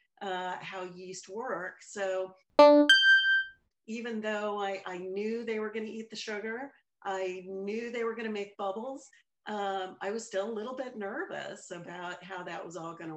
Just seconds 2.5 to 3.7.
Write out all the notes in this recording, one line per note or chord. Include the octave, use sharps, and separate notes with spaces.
D4
G6